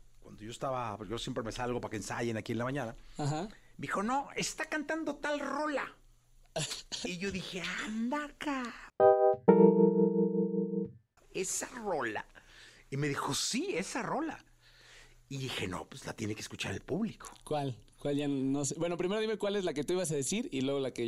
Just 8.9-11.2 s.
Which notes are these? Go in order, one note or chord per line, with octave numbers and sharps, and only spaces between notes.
G4 B4 D#5 G5
F3 G3 E4 A4 A#4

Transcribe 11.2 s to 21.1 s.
esa rola. Y me dijo, sí, esa rola. Y dije, no, pues la tiene que escuchar el público. ¿Cuál? ¿Cuál ya no sé? Bueno, primero dime cuál es la que tú ibas a decir y luego la que